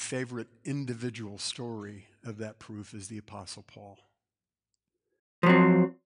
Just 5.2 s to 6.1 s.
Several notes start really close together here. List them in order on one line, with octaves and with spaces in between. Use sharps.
F3 F#3 C4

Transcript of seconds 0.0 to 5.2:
favorite individual story of that proof is the Apostle Paul.